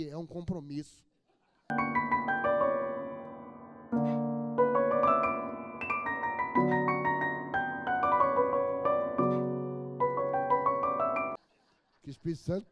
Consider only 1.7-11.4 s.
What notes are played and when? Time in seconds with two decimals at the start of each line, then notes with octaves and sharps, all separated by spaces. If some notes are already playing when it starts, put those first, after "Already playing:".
Already playing: D3 A#3 F#5 G5 F#6 G6
1.78 C#6 C#7
1.95 B5 B6
2.11 B5 B6
2.28 G5 G6
2.44 D5 D6
2.61 C#5 C#6
3.92 D3 A#3
4.58 B4 B5
4.75 C#5 C#6
4.91 D5 D6
5.03 D6
5.07 E5 E6
5.23 D6 D7
5.81 E7
5.90 D6 D7
6.06 A#5 A#6
6.23 A#5 A#6
6.39 B5 B6
6.55 D3 F#3 B3 B5 B6
6.71 A#5 A#6
6.88 C#6 C#7
7.05 A#5 A#6
7.21 A#5 A#6
7.54 G5 G6
7.87 F#5 F#6
8.03 D5 D6
8.12 B5
8.20 C#5 C#6
8.36 B4 B5
8.53 C#5 C#6
8.85 D5 D6
9.18 C#3 F#3 B3 D5 D6
10.00 B4 B5
10.17 C#5 C#6
10.33 G5
10.50 B4 B5
10.66 C#5 C#6
10.83 D5 D6
11.00 E5 E6
11.16 D6 D7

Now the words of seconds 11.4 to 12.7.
que o Espírito Santo